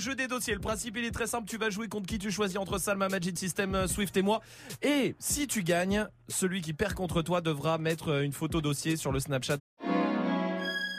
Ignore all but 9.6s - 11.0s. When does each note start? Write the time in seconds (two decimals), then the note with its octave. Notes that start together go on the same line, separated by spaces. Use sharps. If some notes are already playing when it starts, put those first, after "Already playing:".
9.82 F#3 G#3 B3 C#4 D#4 F4
10.19 F#3 C#4 E4
10.60 G#6